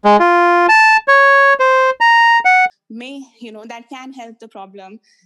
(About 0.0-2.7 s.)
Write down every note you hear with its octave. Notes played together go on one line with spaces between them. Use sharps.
G#3
F4
A5
C#5
C5
A#5
F#5